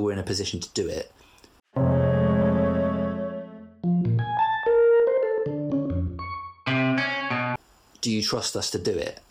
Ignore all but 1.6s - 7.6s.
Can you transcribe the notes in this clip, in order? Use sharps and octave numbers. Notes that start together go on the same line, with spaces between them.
F2 C3 G#3 A3 C#5
F3
A#2
G#5
A5
A#4
C5
A4
D3
C#4
F2
C#6
C3
C#4
B2